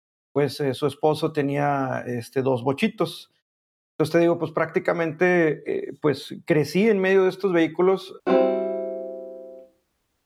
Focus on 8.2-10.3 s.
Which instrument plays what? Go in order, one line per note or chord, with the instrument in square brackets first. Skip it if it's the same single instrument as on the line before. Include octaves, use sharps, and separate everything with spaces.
[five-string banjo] G3 C4 E4 F#4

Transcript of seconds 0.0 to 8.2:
pues eh, su esposo tenía este, dos bochitos. Entonces te digo, pues prácticamente, eh, pues crecí en medio de estos vehículos.